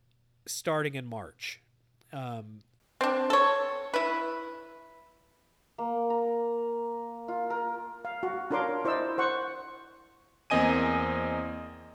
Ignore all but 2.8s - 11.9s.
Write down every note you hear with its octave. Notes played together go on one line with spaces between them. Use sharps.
C4 D4
A4 C#5
E4 B4
A#3
A#5
F4
A#4
F5
F#4
D4 F4 A#4 C#5 C6 D6
E4 C5 D5 D#5 E6
C5 F#5 C#6
E2 A#3 C4 D#5 G#5 D#7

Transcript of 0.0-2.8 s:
starting in March um,